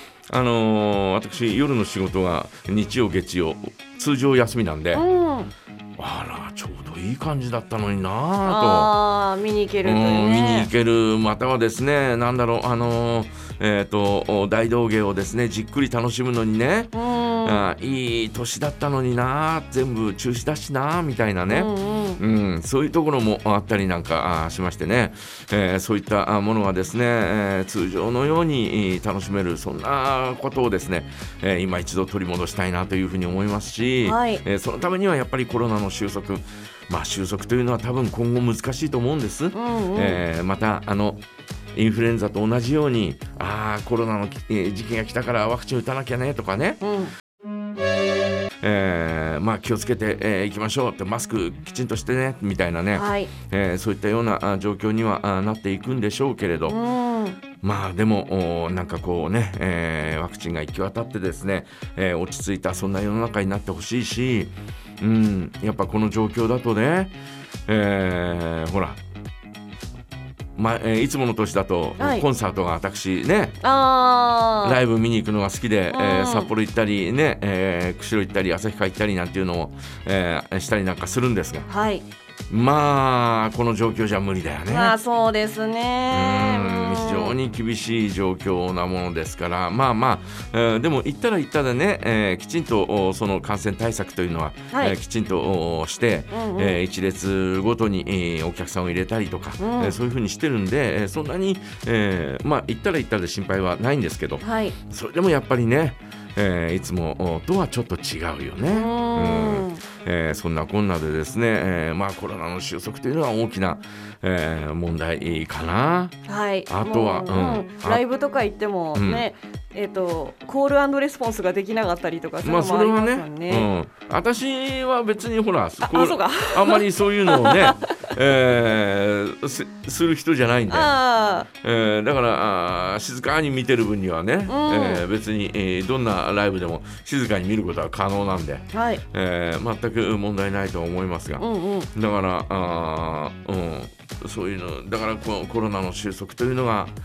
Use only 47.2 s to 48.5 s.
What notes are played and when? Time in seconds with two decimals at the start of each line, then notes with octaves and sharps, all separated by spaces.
47.42 G#3
47.78 G2 G4 C#5 D5 E5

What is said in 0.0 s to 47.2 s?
あのー私夜の仕事が日曜月曜通常休みなんで、うん。あらちょうどいい感じだったのにな。ああ見に行けるといううん見にね行ける。またはですねなんだろうあのーえっ、とお大道芸をですねじっくり楽しむのにね、うん。あいい年だったのにな全部中止だしなみたいなね、うんうんうん、そういうところもあったりなんかあしましてね、えーそういったあものがですね、えー通常のようにえー楽しめるそんなことをですね、えー今一度取り戻したいなというふうに思いますし、はい。えーそのためにはやっぱりコロナの収束まあ収束というのは多分今後難しいと思うんです。うんうん。えーまたあのインフルエンザと同じようにコロナのき、えー時期が来たからワクチン打たなきゃねとかね、うん。